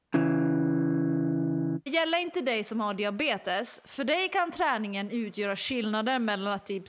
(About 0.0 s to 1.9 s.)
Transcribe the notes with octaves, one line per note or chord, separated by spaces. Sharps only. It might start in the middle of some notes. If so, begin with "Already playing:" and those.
C#3 E3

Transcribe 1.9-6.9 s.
gäller inte dig som har diabetes. För dig kan träningen utgöra skillnaden mellan att typ